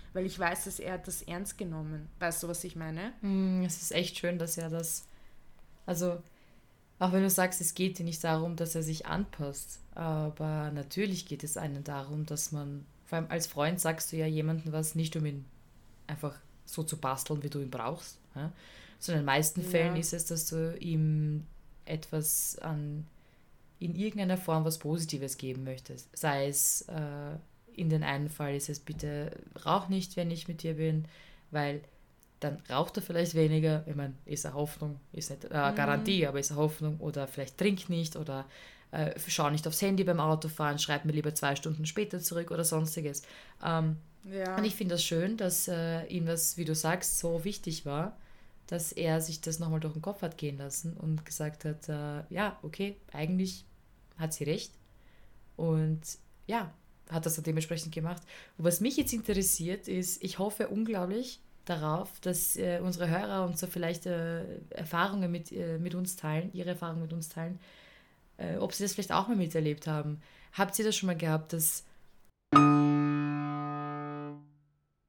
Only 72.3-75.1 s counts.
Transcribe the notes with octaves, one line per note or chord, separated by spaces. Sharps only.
D3 D#6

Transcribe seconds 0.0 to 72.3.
weil ich weiß, dass er das ernst genommen. Weißt du, was ich meine? Mm, es ist echt schön, dass er das. Also, auch wenn du sagst, es geht dir nicht darum, dass er sich anpasst, aber natürlich geht es einem darum, dass man, vor allem als Freund sagst du ja jemandem was, nicht um ihn einfach so zu basteln, wie du ihn brauchst, ja? sondern in den meisten ja. Fällen ist es, dass du ihm etwas an, in irgendeiner Form was Positives geben möchtest. Sei es äh, in den einen Fall ist es bitte rauch nicht, wenn ich mit dir bin, weil dann raucht er vielleicht weniger. Ich meine, ist eine Hoffnung, ist nicht eine äh, Garantie, mhm. aber ist eine Hoffnung. Oder vielleicht trink nicht oder äh, schau nicht aufs Handy beim Autofahren, schreib mir lieber zwei Stunden später zurück oder sonstiges. Ähm, ja. Und ich finde das schön, dass äh, ihm das, wie du sagst, so wichtig war, dass er sich das nochmal durch den Kopf hat gehen lassen und gesagt hat, äh, ja, okay, eigentlich hat sie recht. Und ja, hat das dann dementsprechend gemacht. Und was mich jetzt interessiert, ist, ich hoffe unglaublich darauf, dass äh, unsere Hörer uns so vielleicht äh, Erfahrungen mit, äh, mit uns teilen, ihre Erfahrungen mit uns teilen, äh, ob sie das vielleicht auch mal miterlebt haben. Habt ihr das schon mal gehabt, dass